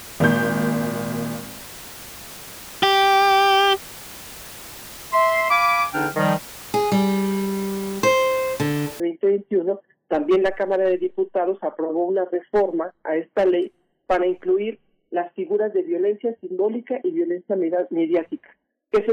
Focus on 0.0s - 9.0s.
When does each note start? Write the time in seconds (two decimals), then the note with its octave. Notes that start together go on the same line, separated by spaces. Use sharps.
0.20 G#1 A#2 G6
2.83 G4
5.13 E5 C6
5.50 F5 G#5 B5 D6
5.93 E2 D3 D4 D#4 G5 F6
6.16 D#3 F3 G3
6.74 G#4
6.92 G3
8.03 C5
8.60 D3